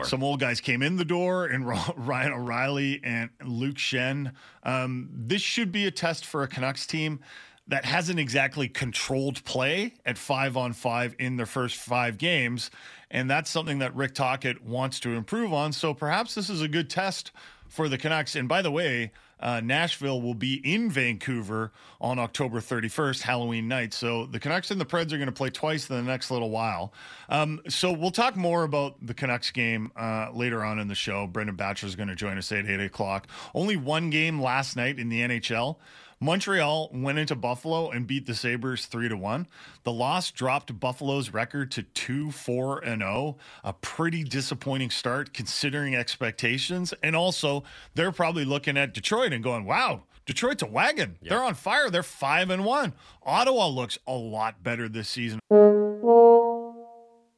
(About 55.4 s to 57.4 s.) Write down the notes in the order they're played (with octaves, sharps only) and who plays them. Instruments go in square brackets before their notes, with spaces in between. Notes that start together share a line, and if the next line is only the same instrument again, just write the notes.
[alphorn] G#3
A#3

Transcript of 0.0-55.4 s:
Some old guys came in the door, and Ryan O'Reilly and Luke Schenn. Um, this should be a test for a Canucks team that hasn't exactly controlled play at five on five in their first five games. And that's something that Rick Tocchet wants to improve on. So perhaps this is a good test for the Canucks. And by the way, uh, Nashville will be in Vancouver on October 31st, Halloween night. So the Canucks and the Preds are going to play twice in the next little while. Um, so we'll talk more about the Canucks game uh, later on in the show. Brendan Batchelor is going to join us at 8 o'clock. Only one game last night in the NHL. Montreal went into Buffalo and beat the Sabres 3 to 1. The loss dropped Buffalo's record to 2 4 and 0, a pretty disappointing start considering expectations. And also, they're probably looking at Detroit and going, "Wow, Detroit's a wagon. Yep. They're on fire. They're 5 and 1." Ottawa looks a lot better this season.